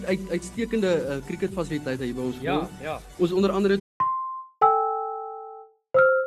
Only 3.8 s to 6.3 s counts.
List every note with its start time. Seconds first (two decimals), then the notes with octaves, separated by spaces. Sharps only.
4.00 C6
4.61 A4 G5 G#5 E6
5.94 C5 E6 F6